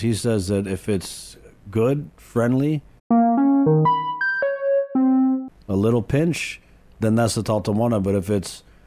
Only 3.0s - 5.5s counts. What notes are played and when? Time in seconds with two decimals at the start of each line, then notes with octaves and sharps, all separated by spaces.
3.10 A#3
3.37 C#4
3.66 D#3
3.85 B5
4.21 G6
4.42 C#5
4.95 C4